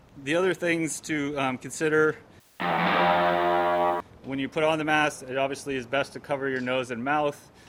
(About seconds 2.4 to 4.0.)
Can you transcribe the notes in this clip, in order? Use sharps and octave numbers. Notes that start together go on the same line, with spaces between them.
F2
E2
F2
G2
F2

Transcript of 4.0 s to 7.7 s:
when you put on the mask, it obviously is best to cover your nose and mouth.